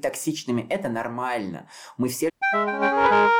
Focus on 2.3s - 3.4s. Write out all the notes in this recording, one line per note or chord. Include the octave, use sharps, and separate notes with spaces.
G5
G#3 E5
G5
C#4
G5
G#4 A#4
B4
G#3 A#4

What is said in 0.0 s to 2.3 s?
токсичными. Это нормально. Мы все